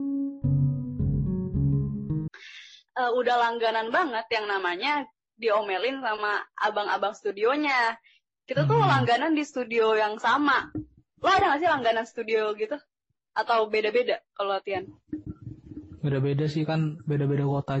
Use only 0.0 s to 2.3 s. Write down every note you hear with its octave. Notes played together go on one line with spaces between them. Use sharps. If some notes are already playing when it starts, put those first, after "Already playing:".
Already playing: C#4
F#1 F#2 C#3 B3
G#1 F#2 C#3 G#3
F#3
C#2 C#3 G#3
G#3
D#3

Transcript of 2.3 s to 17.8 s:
eh, udah langganan banget yang namanya diomelin sama abang-abang studionya. Kita tuh Hmm. langganan di studio yang sama. Lo ada gak sih langganan studio gitu? Atau beda-beda kalau latihan? Beda-beda sih kan, beda-beda kota